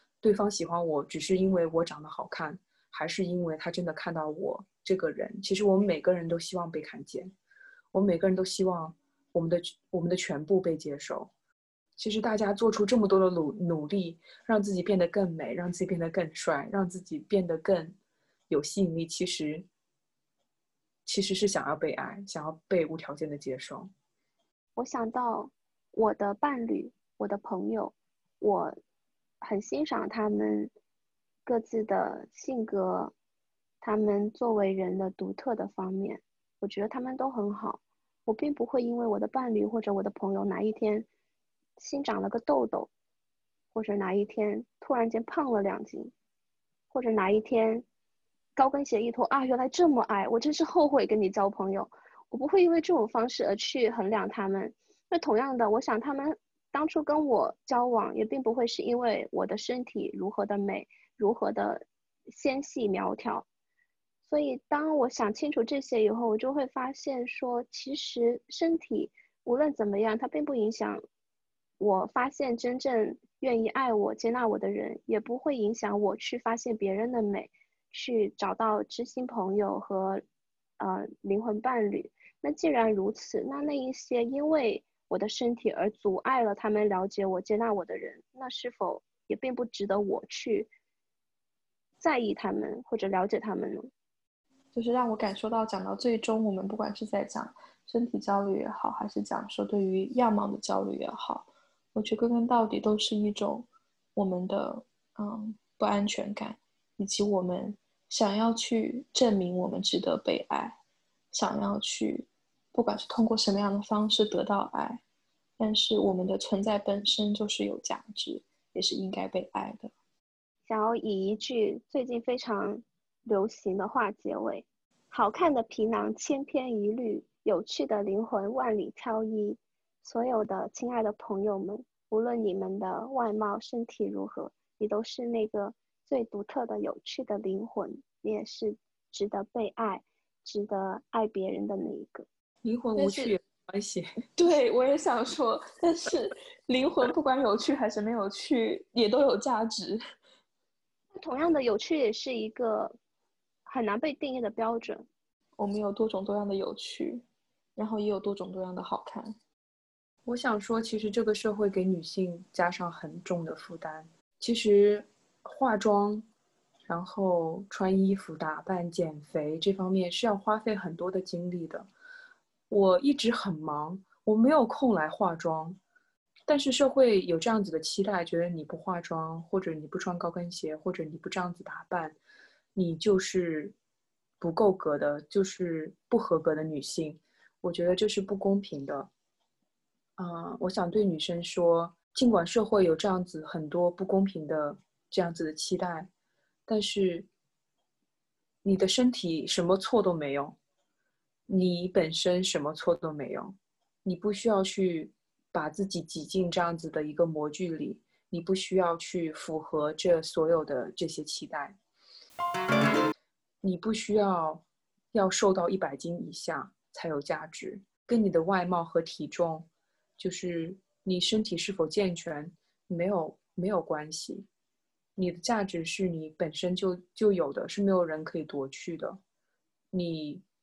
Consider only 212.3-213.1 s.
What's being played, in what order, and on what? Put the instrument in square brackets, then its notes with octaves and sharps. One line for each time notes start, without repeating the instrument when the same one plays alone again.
[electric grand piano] F5 C6
[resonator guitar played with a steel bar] F#3
[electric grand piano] C#3 A3 F6 [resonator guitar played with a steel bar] F#3 D5
[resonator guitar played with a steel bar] D3 E3 G#3
[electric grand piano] D#4 [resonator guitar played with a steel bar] F4 A4 C5